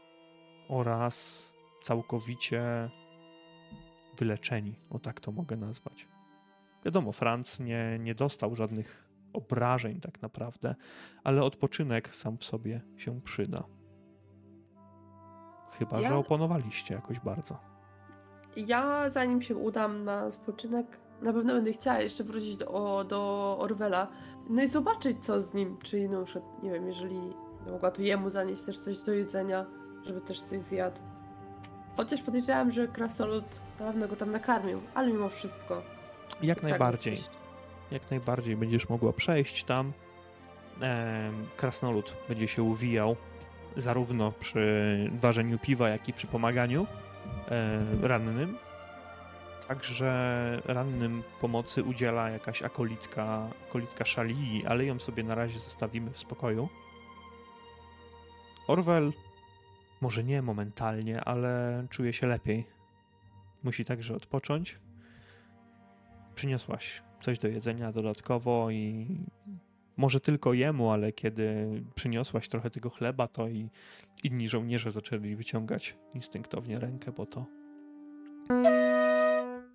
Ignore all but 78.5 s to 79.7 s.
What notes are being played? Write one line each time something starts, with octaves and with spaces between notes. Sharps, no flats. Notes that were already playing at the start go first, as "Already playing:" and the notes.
Already playing: B3
E5
D#5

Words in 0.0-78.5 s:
oraz całkowicie wyleczeni, o tak to mogę nazwać. Wiadomo, Franc nie, nie dostał żadnych obrażeń tak naprawdę, ale odpoczynek sam w sobie się przyda. Chyba, Ja- że oponowaliście jakoś bardzo. Ja zanim się udam na spoczynek, na pewno będę chciała jeszcze wrócić do, do Orwella. No i zobaczyć co z nim, czy no, nie wiem, jeżeli mogła to jemu zanieść też coś do jedzenia, żeby też coś zjadł. Chociaż podejrzewam, że krasolud na pewno go tam nakarmił, ale mimo wszystko. Jak tak najbardziej. coś- Jak najbardziej będziesz mogła przejść tam. Krasnolud będzie się uwijał zarówno przy ważeniu piwa, jak i przy pomaganiu e, rannym. Także rannym pomocy udziela jakaś akolitka, akolitka Szalii, ale ją sobie na razie zostawimy w spokoju. Orwell może nie momentalnie, ale czuje się lepiej. Musi także odpocząć. Przyniosłaś coś do jedzenia dodatkowo i może tylko jemu, ale kiedy przyniosłaś trochę tego chleba, to i inni żołnierze zaczęli wyciągać instynktownie rękę, bo to